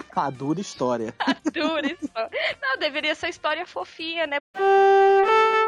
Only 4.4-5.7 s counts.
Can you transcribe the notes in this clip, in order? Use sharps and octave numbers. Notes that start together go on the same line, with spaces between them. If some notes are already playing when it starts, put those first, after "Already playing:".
G4
A4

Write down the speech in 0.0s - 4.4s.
A dura história. A dura história. Não, deveria ser história fofinha, né?